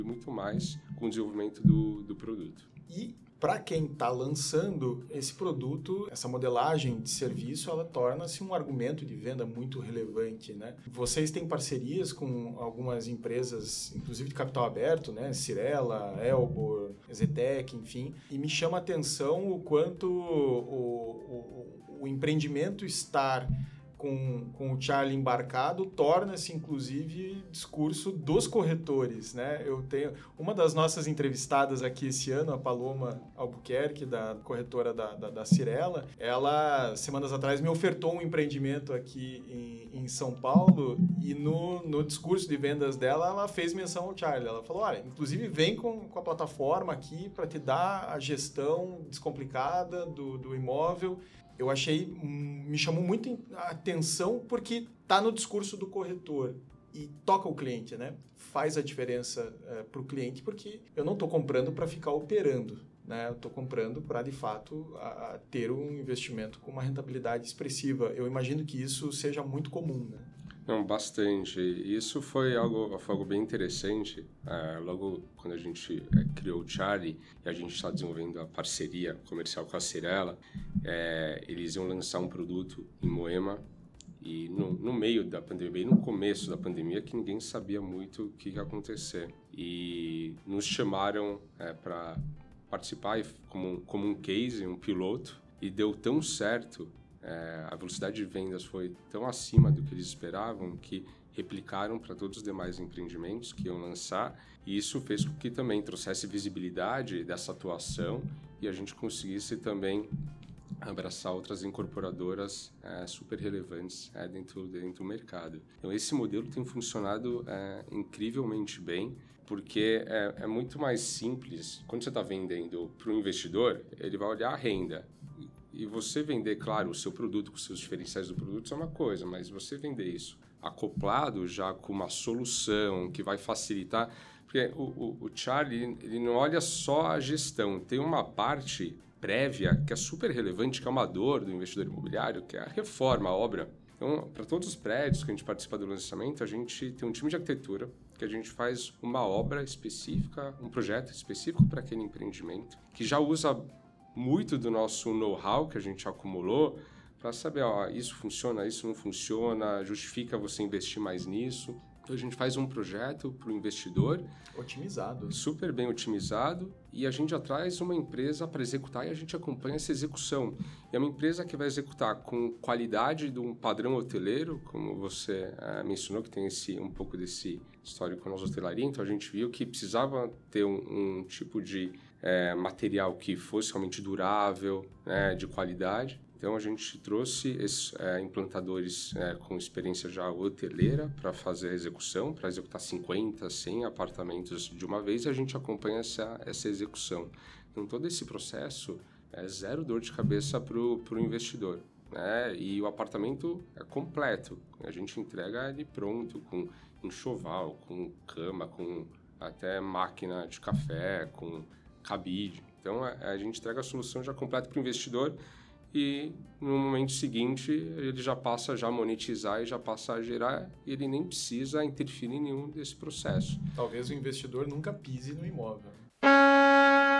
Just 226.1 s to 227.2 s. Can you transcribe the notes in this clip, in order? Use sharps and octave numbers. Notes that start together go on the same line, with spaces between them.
C#4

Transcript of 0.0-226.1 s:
muito mais com o desenvolvimento do, do produto. E para quem está lançando esse produto, essa modelagem de serviço, ela torna-se um argumento de venda muito relevante, né? Vocês têm parcerias com algumas empresas, inclusive de capital aberto, né? Cirela, Elbor, Zetec, enfim, e me chama a atenção o quanto o, o, o empreendimento estar com, com o Charlie embarcado torna-se inclusive discurso dos corretores, né? Eu tenho uma das nossas entrevistadas aqui esse ano, a Paloma Albuquerque da corretora da, da, da Cirela, ela semanas atrás me ofertou um empreendimento aqui em, em São Paulo e no, no discurso de vendas dela ela fez menção ao Charlie. Ela falou, olha, inclusive vem com, com a plataforma aqui para te dar a gestão descomplicada do, do imóvel eu achei, hum, me chamou muito a atenção porque está no discurso do corretor e toca o cliente, né? Faz a diferença é, para o cliente porque eu não estou comprando para ficar operando, né? Eu estou comprando para de fato a, a ter um investimento com uma rentabilidade expressiva. Eu imagino que isso seja muito comum, né? Não, bastante. Isso foi algo, foi algo bem interessante. É, logo quando a gente é, criou o Charlie e a gente está desenvolvendo a parceria comercial com a Cirela, é, eles iam lançar um produto em Moema e no, no, meio da pandemia, bem no começo da pandemia, que ninguém sabia muito o que ia acontecer. E nos chamaram é, para participar como, como um case, um piloto, e deu tão certo é, a velocidade de vendas foi tão acima do que eles esperavam que replicaram para todos os demais empreendimentos que iam lançar e isso fez com que também trouxesse visibilidade dessa atuação e a gente conseguisse também abraçar outras incorporadoras é, super relevantes é, dentro, dentro do mercado. Então, esse modelo tem funcionado é, incrivelmente bem, porque é, é, muito mais simples. Quando você está vendendo para o investidor, ele vai olhar a renda. E você vender, claro, o seu produto com seus diferenciais do produto é uma coisa, mas você vender isso acoplado já com uma solução que vai facilitar. Porque o, o, o Charlie, ele não olha só a gestão, tem uma parte prévia que é super relevante, que é uma dor do investidor imobiliário, que é a reforma, a obra. Então, para todos os prédios que a gente participa do lançamento, a gente tem um time de arquitetura que a gente faz uma obra específica, um projeto específico para aquele empreendimento, que já usa muito do nosso know-how que a gente acumulou para saber, ó, isso funciona, isso não funciona, justifica você investir mais nisso. Então a gente faz um projeto para o investidor. Otimizado. Super bem otimizado. E a gente já traz uma empresa para executar e a gente acompanha essa execução. E é uma empresa que vai executar com qualidade de um padrão hoteleiro, como você é, mencionou, que tem esse, um pouco desse histórico com a nossa hotelaria. Então a gente viu que precisava ter um, um tipo de é, material que fosse realmente durável, né, de qualidade. Então a gente trouxe esses é, implantadores é, com experiência já hoteleira para fazer a execução, para executar 50, 100 apartamentos de uma vez e a gente acompanha essa, essa execução. Então todo esse processo é zero dor de cabeça para o investidor. Né? E o apartamento é completo. A gente entrega ele pronto, com enxoval, com cama, com até máquina de café, com cabide. Então a, a gente entrega a solução já completa para o investidor e no momento seguinte ele já passa a já monetizar e já passa a gerar e ele nem precisa interferir em nenhum desse processo. Talvez o investidor nunca pise no imóvel.